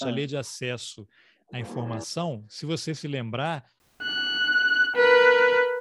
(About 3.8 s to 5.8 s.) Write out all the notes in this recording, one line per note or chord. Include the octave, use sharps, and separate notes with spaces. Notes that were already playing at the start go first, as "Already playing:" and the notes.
F#6
A#4 B4